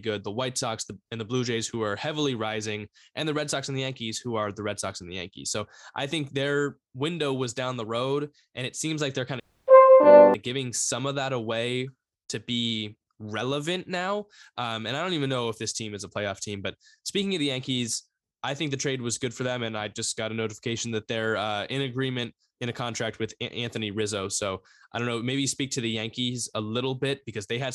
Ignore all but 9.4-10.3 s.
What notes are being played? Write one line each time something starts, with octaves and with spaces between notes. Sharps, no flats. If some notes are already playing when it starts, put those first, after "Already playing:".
C5
B2 G3 D4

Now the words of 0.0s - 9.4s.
good, the White Sox the, and the Blue Jays who are heavily rising, and the Red Sox and the Yankees who are the Red Sox and the Yankees. So I think their window was down the road, and it seems like they're kind